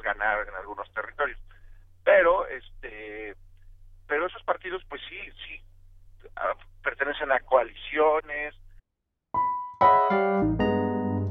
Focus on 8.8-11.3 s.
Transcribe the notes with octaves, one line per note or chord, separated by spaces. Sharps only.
B5
G#4 C#5 D#5 E5 F#5 B5
G3 G4 D5 F5
A1 D#4
G2 G#3 B3 A#5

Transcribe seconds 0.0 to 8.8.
ganar en algunos territorios. Pero este pero esos partidos pues sí sí pertenecen a coaliciones